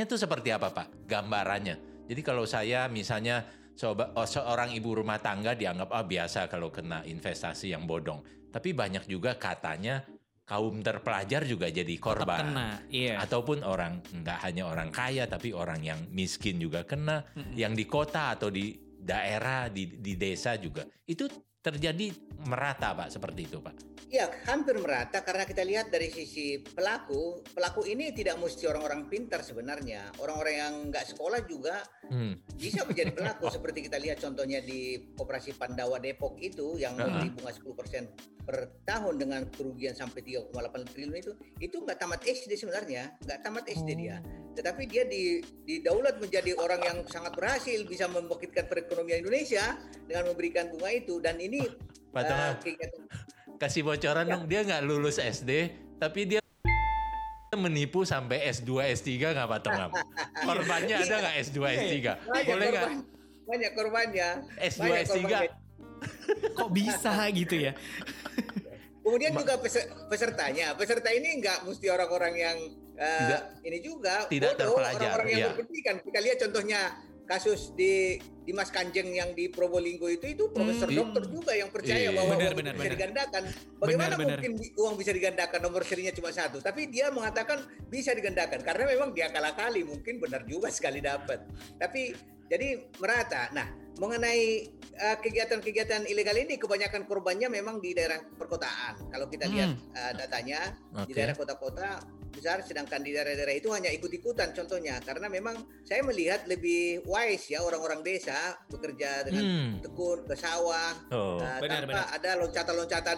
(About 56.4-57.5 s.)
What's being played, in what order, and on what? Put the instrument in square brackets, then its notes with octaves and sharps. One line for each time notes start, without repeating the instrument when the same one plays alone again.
[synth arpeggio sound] G#1 C7 [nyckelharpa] A5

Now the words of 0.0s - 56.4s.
tuh seperti apa Pak? Gambarannya. Jadi kalau saya misalnya oh, seorang ibu rumah tangga dianggap ah biasa kalau kena investasi yang bodong. Tapi banyak juga katanya kaum terpelajar juga jadi Tetap korban. kena. Iya. Ataupun orang nggak hanya orang kaya tapi orang yang miskin juga kena, yang di kota atau di daerah di di desa juga. Itu terjadi merata Pak seperti itu Pak. Ya, hampir merata karena kita lihat dari sisi pelaku, pelaku ini tidak mesti orang-orang pintar sebenarnya. Orang-orang yang nggak sekolah juga Hmm. bisa menjadi pelaku seperti kita lihat contohnya di Koperasi Pandawa Depok itu yang memberi bunga 10% per tahun dengan kerugian sampai 3,8 triliun itu itu nggak tamat SD sebenarnya nggak tamat SD dia tetapi dia di didaulat menjadi orang yang sangat berhasil bisa membangkitkan perekonomian Indonesia dengan memberikan bunga itu dan ini Pak eh, Tongam. kegiatan Kasih bocoran Ya. dong, dia nggak lulus SD, tapi dia